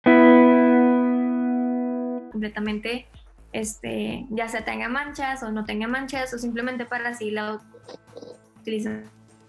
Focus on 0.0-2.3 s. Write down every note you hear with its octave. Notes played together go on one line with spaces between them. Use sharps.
B3 E4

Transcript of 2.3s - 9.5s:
completamente este, ya sea tenga manchas o no tenga manchas o simplemente para así la utilizando